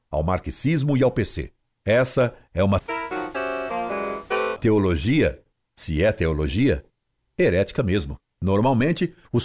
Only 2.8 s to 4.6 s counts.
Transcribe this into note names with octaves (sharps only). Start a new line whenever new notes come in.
E4 A#4
D#3 F3 F#3 F#4
C#4 F#4 G4 C5 E5
F3 A#3
F#2 E3 G3 G#3
A3 C4 G4 B4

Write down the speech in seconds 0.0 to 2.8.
ao marxismo e ao PC. Essa é uma